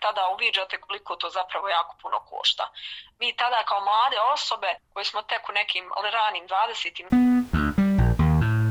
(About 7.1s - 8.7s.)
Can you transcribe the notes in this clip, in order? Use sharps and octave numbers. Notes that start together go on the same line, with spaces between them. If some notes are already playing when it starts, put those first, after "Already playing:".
B3
D2
G3
A#1
D#2
A2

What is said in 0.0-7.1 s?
tada uviđate koliko to zapravo jako puno košta. Mi tada kao mlade osobe koji smo tek u nekim ranim 20.